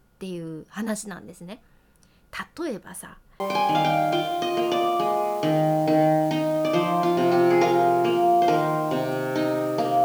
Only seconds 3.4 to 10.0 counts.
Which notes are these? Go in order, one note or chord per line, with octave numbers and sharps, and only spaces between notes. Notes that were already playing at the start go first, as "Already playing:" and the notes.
Already playing: G3 A#5 C6
G5
G#5
D#3
F5
G5
F4 G5
D#5
A#3
D5
G#3
D#3
D#3
D#4
D5
F3 C5
F4
C3
G4
G#4
F4 A#4
A#3
C5
D#3 A#4
C3
D#4
A#3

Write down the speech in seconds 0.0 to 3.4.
ていう話なんですね。例えばさ